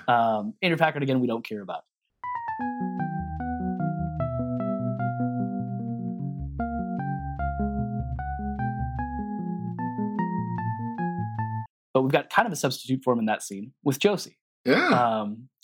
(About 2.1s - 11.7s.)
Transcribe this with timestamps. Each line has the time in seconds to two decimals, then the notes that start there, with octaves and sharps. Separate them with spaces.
2.24 B5
2.35 A#5
2.48 A5
2.59 B3 G#5
2.81 F#3
3.00 D#3 G5
3.20 D#2
3.40 B3 F#5
3.60 F#3
3.80 D#3 F5
4.00 D#2
4.20 B2 E5
4.39 B3
4.60 G3 E5
4.79 B2
4.99 B2 F5
5.20 B3
5.40 G3
5.60 B2
5.80 A#3
5.99 F#3
6.19 C#3
6.40 C#2
6.59 A#3 F5
6.79 F#3
6.99 C#3 G5
7.19 C#2
7.39 C#2 F5
7.60 G#3
7.79 B2
7.99 C#2
8.19 C#2 F#5
8.39 G#3
8.59 B2 G5
8.79 C#2
8.99 B3 G#5
9.19 G#3
9.39 F3
9.59 A#2
9.79 B3 A5
9.99 G#3
10.19 F3 A#5
10.38 A#2
10.58 A2 A5
10.79 A#3
10.98 F3 G#5
11.19 A2
11.39 A2 A5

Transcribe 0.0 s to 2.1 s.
Um, Andrew Packard, again, we don't care about.